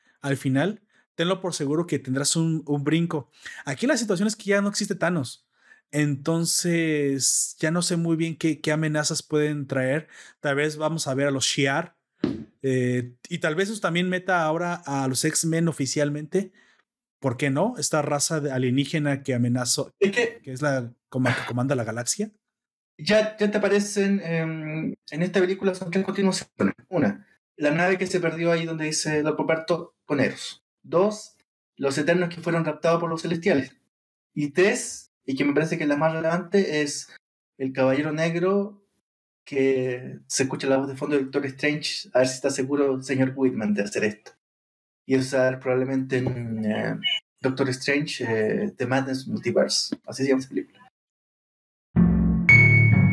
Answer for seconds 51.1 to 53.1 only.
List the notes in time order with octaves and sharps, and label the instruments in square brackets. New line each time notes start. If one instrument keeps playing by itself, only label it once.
[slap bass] C2 F3 A3
[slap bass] D1 [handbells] C#7
[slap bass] G2 C#3 F#3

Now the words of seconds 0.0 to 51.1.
al final, tenlo por seguro que tendrás un, brinco. Aquí la situación es que ya no existe Thanos. Entonces, ya no sé muy bien qué, amenazas pueden traer. Tal vez vamos a ver a los Shiar. Eh, y tal vez eso también meta ahora a los X-Men oficialmente. ¿Por qué no? Esta raza de alienígena que amenazó, es que, es la como que comanda la galaxia. Ya, ya te aparecen en esta película son tres continuaciones. Una, la nave que se perdió ahí donde dice Roberto con Eros. Dos, los eternos que fueron raptados por los celestiales. Y tres, y que me parece que es la más relevante, es el caballero negro que se escucha la voz de fondo de Doctor Strange, a ver si está seguro señor Whitman de hacer esto. Y eso va probablemente en eh, Doctor Strange, eh, The Madness Multiverse, así se llama esa película.